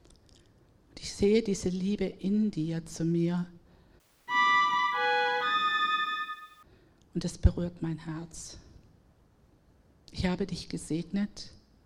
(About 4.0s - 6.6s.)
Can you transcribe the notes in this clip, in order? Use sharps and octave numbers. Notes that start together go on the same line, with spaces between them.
B5 D6
B4 G#5
D#6 A6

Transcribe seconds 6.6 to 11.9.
und es berührt mein Herz. Ich habe dich gesegnet